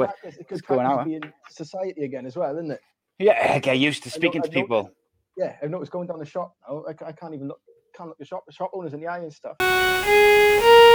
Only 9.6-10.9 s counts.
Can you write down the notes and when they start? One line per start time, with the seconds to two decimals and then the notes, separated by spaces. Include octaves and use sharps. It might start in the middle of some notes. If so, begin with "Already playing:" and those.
Already playing: F#4
10.05 G#4
10.61 A#4